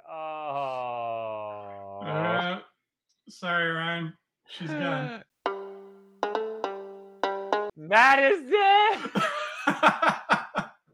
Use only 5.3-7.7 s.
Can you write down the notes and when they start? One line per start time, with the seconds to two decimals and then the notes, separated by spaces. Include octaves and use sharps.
5.46 G3
6.23 G#3
6.35 A3
6.64 G3
7.23 G3
7.52 G#3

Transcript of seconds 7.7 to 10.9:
Madison.